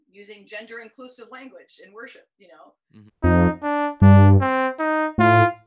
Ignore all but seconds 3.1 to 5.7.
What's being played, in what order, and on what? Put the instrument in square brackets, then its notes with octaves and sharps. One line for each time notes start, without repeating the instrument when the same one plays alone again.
[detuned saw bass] F2 [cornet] D#4
[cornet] D4
[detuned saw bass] G2 [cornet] D4
[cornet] C4
D#4
[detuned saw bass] A2 [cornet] F4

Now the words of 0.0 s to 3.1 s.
using gender inclusive language in worship. You know, mm-hmm.